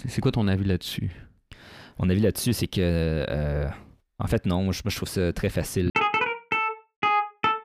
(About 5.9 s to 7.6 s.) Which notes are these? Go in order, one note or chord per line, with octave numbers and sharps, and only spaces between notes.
A4
G#4
A4
B4
A#4
A4
G#4
A4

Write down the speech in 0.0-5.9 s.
C'est quoi ton avis là-dessus? Mon avis là-dessus, c'est que. euh, en fait, non, moi je, moi, je trouve ça très facile.